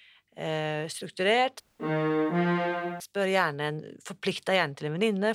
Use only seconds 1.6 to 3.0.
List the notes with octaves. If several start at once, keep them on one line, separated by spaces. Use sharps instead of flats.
D#3
F3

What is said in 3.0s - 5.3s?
Spør gjerne en, Forplikt deg gjerne til en venninne.